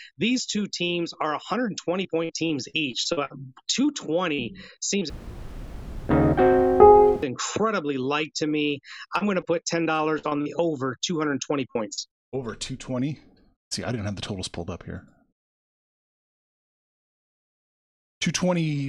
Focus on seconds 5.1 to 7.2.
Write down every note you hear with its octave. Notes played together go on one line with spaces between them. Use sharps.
D#2 C#3 D#4
C4 F#4 G5
G#4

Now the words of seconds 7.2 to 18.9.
incredibly light to me. I'm going to put $10 on the over 220 points. Over 220? See, I didn't have the totals pulled up here. 220,